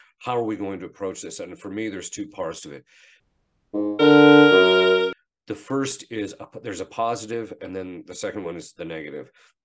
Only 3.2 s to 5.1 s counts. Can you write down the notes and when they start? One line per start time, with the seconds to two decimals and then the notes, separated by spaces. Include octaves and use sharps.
3.73 G#2
4.00 D3 A#4
4.51 F#2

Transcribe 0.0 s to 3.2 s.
how are we going to approach this? And for me, there's two parts to it.